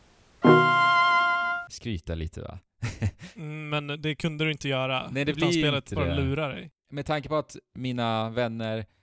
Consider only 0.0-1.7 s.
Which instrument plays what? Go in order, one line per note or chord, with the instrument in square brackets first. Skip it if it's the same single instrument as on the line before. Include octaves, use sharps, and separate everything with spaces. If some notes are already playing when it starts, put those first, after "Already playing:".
[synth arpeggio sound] B2 D#3 F#4 [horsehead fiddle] F5 [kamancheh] C6